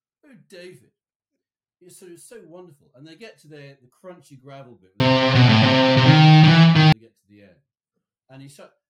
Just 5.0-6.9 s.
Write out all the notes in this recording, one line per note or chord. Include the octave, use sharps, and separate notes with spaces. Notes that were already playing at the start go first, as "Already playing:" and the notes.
Already playing: C3
B2
A2
C3
C3
D#3
D#3
E3
D#3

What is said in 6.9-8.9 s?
they get to the end, and he shut.